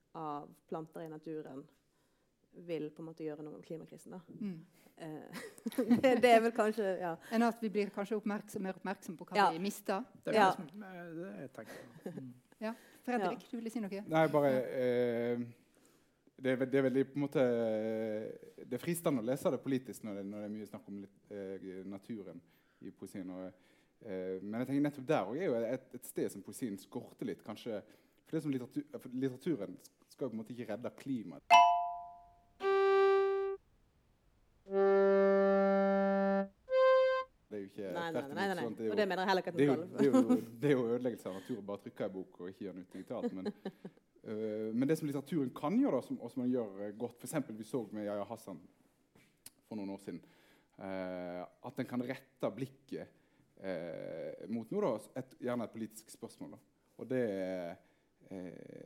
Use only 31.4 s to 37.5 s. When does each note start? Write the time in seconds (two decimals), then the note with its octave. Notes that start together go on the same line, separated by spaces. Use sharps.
31.51 F5 A5 B5
32.61 G4
34.68 G3
36.70 C5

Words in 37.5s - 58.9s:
Det er jo ikke nei, nei, nei, nei, Det er jo, og det mener jeg heller ikke at den skal. Det er jo, det er jo ødeleggelse av natur å bare trykke en bok og ikke gjøre den ut digitalt. Men, uh, men det som litteraturen kan gjøre, da, som, og som man gjør uh, godt F.eks. vi så med Yahya Hassan for noen år siden, uh, at den kan rette blikket uh, mot noe, da, et, gjerne et politisk spørsmål. Da. Og det